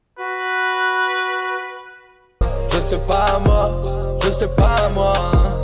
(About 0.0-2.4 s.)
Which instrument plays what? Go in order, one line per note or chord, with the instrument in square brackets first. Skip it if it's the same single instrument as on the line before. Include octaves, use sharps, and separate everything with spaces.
[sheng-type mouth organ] F#4 [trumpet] B4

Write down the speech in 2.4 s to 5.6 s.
Je sais pas moi, je sais pas moi.